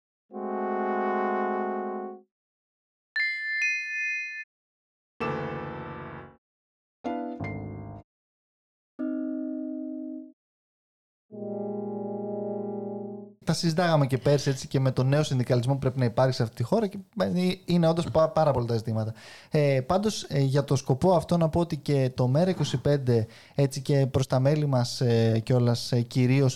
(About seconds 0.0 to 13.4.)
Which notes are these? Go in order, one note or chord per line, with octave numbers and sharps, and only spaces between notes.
G#3 A3 C4 F#4
A6 C7
D#7
F#1 D2 E3 A4 D6 E7
B3 D4 E4 B4 F5
G#1 D2 C7
C4 D#4 D#5
A#2 G3 G#3